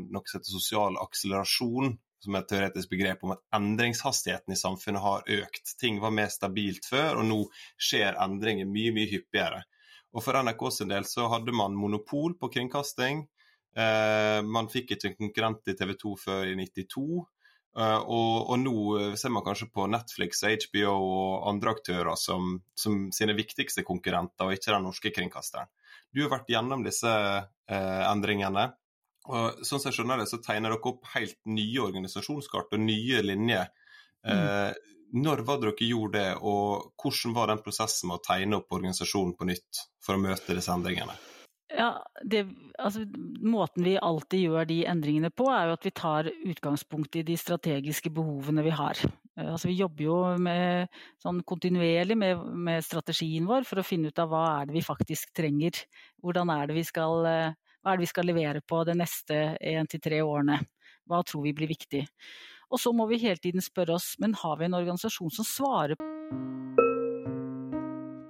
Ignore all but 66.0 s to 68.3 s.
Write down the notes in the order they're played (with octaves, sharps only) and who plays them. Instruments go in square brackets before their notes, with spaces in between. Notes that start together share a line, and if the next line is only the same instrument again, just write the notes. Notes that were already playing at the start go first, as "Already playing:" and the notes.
Already playing: [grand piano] D#4
C3
[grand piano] C4 [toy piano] A#4
[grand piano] C3
D#4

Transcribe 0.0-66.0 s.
noe som heter sosial akselerasjon, som er et teoretisk begrep om at endringshastigheten i samfunnet har økt. Ting var mer stabilt før, og nå skjer endringer mye, mye hyppigere. Og for NRK sin del så hadde man monopol på kringkasting. Eh, man fikk ikke en konkurrent i TV 2 før i 92. Uh, eh, og, og, nå ser man kanskje på Netflix HBO og andre aktører som, som sine viktigste konkurrenter, og ikke den norske kringkasteren. Du har vært gjennom disse uh, endringene. og Sånn som jeg skjønner det, så tegner dere opp helt nye organisasjonskart og nye linjer. Uh, når var det dere gjorde det, og hvordan var den prosessen med å tegne opp organisasjonen på nytt for å møte disse endringene? Ja, det, altså, Måten vi alltid gjør de endringene på, er jo at vi tar utgangspunkt i de strategiske behovene vi har. Eh, altså, vi jobber jo med, sånn kontinuerlig med, med, strategien vår for å finne ut av hva er det vi faktisk trenger. Hvordan er det vi skal, eh, hva er det vi skal levere på de neste én til tre årene. Hva tror vi blir viktig? Og så må vi hele tiden spørre oss, men har vi en organisasjon som svarer